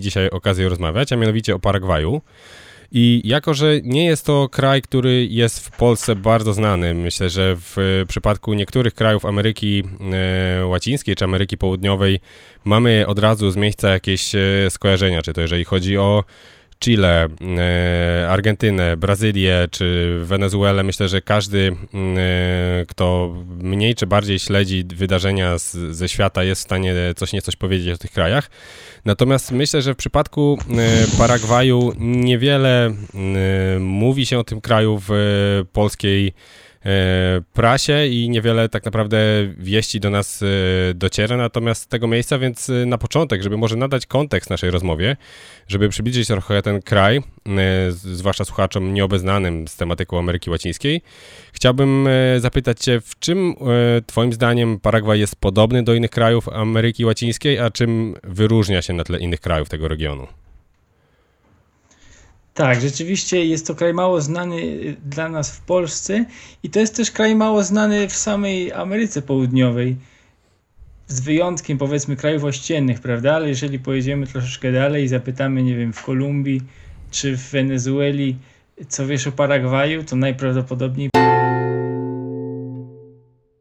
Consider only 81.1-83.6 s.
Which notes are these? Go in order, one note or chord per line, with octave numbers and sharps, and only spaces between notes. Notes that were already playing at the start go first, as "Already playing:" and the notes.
B2 C4 F4 F#4 A4 A5